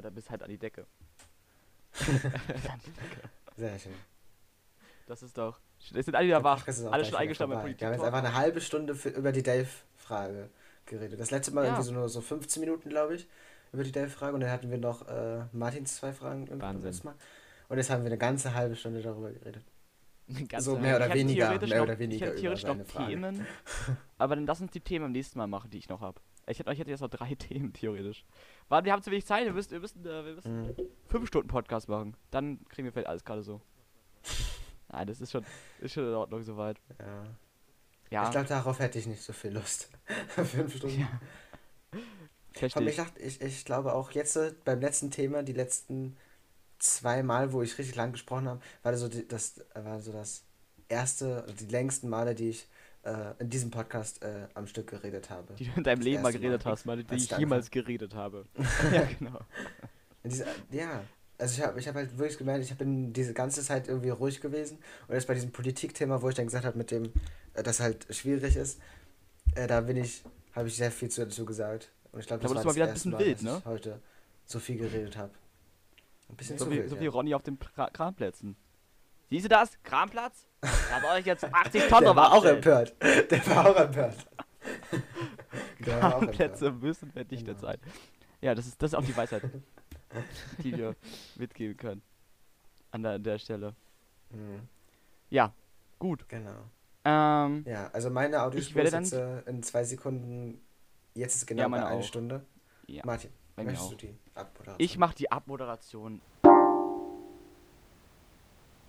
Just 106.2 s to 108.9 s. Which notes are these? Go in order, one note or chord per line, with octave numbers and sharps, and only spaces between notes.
D4 D#4 F4 G4